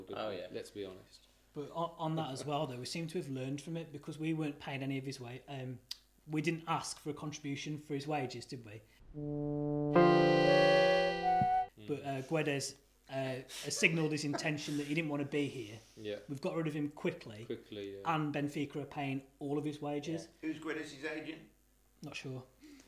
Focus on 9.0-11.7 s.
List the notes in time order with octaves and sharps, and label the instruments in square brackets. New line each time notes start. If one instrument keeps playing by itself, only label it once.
[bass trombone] D3
[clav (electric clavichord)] F3 C5 [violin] G4 B4
[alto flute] C#5
F#5